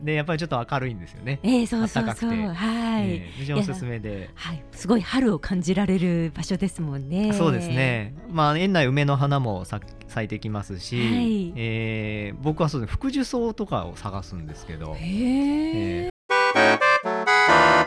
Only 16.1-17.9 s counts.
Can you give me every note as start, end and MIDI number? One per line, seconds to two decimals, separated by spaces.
16.30 16.50 67
16.30 16.50 71
16.30 16.50 85
16.55 16.74 45
16.55 16.74 61
16.55 16.74 63
16.55 16.74 66
16.55 16.74 79
16.55 16.74 85
16.81 16.96 72
16.81 16.96 74
17.05 17.23 54
17.05 17.23 57
17.27 17.48 68
17.27 17.48 78
17.27 17.48 83
17.48 17.81 39
17.48 17.81 52
17.48 17.81 62
17.48 17.81 63
17.48 17.81 65
17.48 17.81 83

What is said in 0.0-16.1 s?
でやっぱりちょっと明るいんですよね。えー、そうそうそう。はい、えー、非常におすすめで、はい、すごい春を感じられる場所ですもんね。そうですね。まあ園内梅の花も咲いてきますし、はい、えー、僕はそうです福寿草とかを探すんですけど、え。